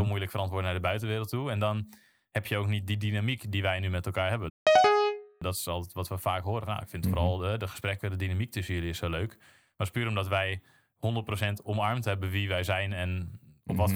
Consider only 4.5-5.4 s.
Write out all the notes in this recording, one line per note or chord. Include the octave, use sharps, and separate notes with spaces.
D#5
F#5
G#4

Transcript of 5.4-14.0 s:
Dat is altijd wat we vaak horen. Nou, ik vind Mhm. vooral de, de gesprekken, de dynamiek tussen jullie is zo leuk. Maar dat is puur omdat wij 100% omarmd hebben wie wij zijn en op wat Mhm.